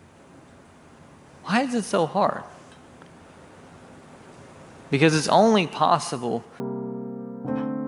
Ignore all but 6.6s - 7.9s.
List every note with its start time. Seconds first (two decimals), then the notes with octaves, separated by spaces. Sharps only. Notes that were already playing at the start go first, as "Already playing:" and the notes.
Already playing: C3 G3 A#3
7.44 D3 A3 C4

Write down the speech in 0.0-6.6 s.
Why is it so hard? Because it's only possible